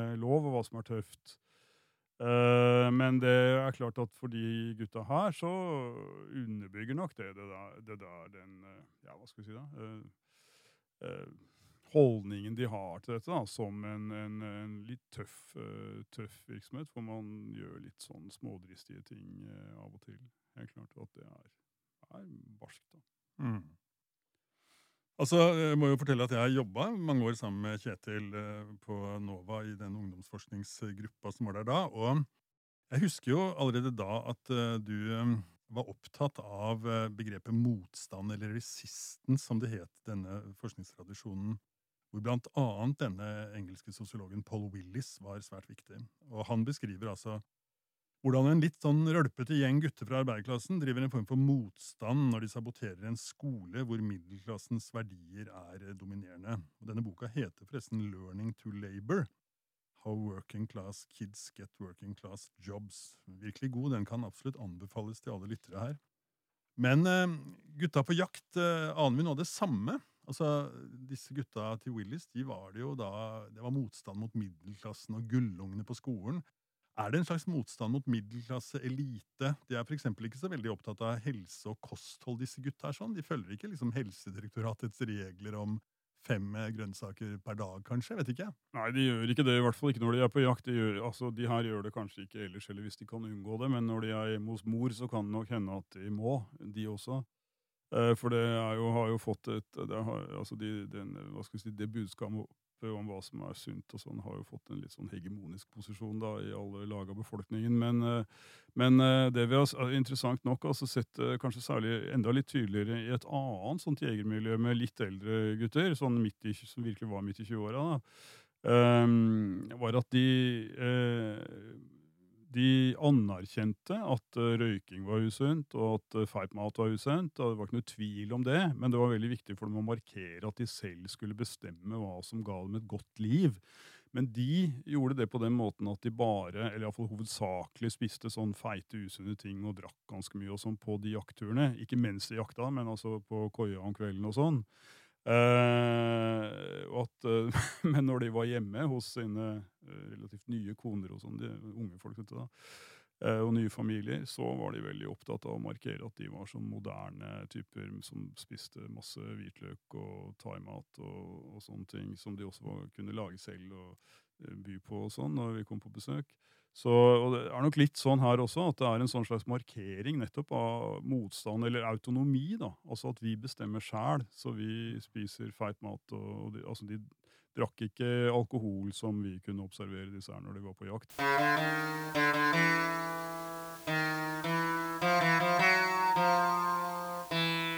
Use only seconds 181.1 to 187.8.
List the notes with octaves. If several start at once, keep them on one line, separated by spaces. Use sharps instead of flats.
C#3
D3
D#3
D3
D3
E3
D#3
E3
F3
E3
F3
F#3
F3
E3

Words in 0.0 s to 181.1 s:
lov, og hva som er tøft. Men det er klart at for de gutta her, så underbygger nok det det der, det der den Ja, hva skal vi si da? holdningen de har til dette, da, som en, en, en litt tøff, tøff, virksomhet, hvor man gjør litt sånn smådristige ting av og til helt klart at det er, er barskt. da. Mm. Altså, Jeg må jo fortelle at jeg har jobba mange år sammen med Kjetil eh, på NOVA i den ungdomsforskningsgruppa som var der da. Og jeg husker jo allerede da at uh, du um, var opptatt av begrepet motstand, eller resistance, som det het, denne forskningstradisjonen, hvor blant annet denne engelske sosiologen Paul Willis var svært viktig. Og han beskriver altså hvordan en litt sånn rølpete gjeng gutter fra arbeiderklassen driver en form for motstand når de saboterer en skole hvor middelklassens verdier er dominerende. Og denne boka heter forresten Learning to Labor. How Working Class Kids Get Working Class Jobs. Virkelig god. Den kan absolutt anbefales til alle lyttere her. Men eh, gutta på jakt eh, aner vi nå det samme. Altså, Disse gutta til Willis de var det jo da, det var motstand mot middelklassen og gullungene på skolen. Er det en slags motstand mot middelklasse, elite? De er f.eks. ikke så veldig opptatt av helse og kosthold, disse gutta. er sånn. De følger ikke liksom Helsedirektoratets regler om fem eh, grønnsaker per dag, kanskje? Vet ikke. Nei, de gjør ikke det, i hvert fall ikke når de er på jakt. De, gjør, altså, de her gjør det kanskje ikke ellers, eller hvis de kan unngå det, men når de er hjemme hos mor, så kan det nok hende at de må, de også. Eh, for det jo, har jo fått et det, har, altså de, den, hva skal si, det budskapet om hva som er sunt, og sånn, har jo fått en litt sånn hegemonisk posisjon da, i alle lag av befolkningen. Men, eh, men eh, det vi har interessant nok altså sett eh, kanskje særlig enda litt tydeligere i et annet sånt jegermiljø med litt eldre gutter, sånn midt i, som virkelig var midt i 20-åra, um, var at de de anerkjente at uh, røyking var usunt, og at feitmat feit mat var usunt. Det var ikke noe tvil om det, men det var veldig viktig for dem å markere at de selv skulle bestemme hva som ga dem et godt liv. Men de gjorde det på den måten at de bare, eller iallfall hovedsakelig, spiste sånn feite, usunne ting og drakk ganske mye og sånn på de jaktturene. Ikke mens de jakta, men altså på koia om kvelden og sånn. Uh, at, uh, men når de var hjemme hos sine uh, relativt nye koner og sånn, unge folk, vet du da, og nye familier, så var de veldig opptatt av å markere at de var sånn moderne typer som spiste masse hvitløk og thaimat og, og sånne ting, som de også var, kunne lage selv og by på og sånn når vi kom på besøk. Så, og Det er nok litt sånn her også, at det er en sånn slags markering nettopp av motstand, eller autonomi. da, Altså at vi bestemmer sjæl, så vi spiser feit mat. og, de, altså de drakk ikke alkohol som vi kunne observere disse her når de var på jakt.